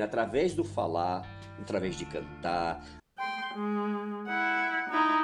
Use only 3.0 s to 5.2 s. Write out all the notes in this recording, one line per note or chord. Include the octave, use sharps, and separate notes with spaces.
G5 C6
G#3
E4 F#5
D#4 E4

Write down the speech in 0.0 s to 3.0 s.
através do falar, através de cantar,